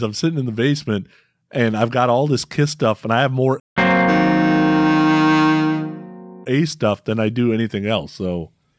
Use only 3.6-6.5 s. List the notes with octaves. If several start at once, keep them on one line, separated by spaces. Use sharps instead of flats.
F#3 A#3 C4
D#3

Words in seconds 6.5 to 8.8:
Ace stuff than I do anything else. So,